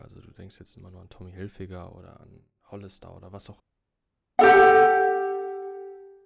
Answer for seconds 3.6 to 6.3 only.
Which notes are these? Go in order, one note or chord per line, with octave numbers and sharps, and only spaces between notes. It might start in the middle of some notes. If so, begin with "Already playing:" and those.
G4 A4 F#5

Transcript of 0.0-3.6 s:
Also du denkst jetzt immer nur an Tommy Hilfiger oder an Hollister oder was auch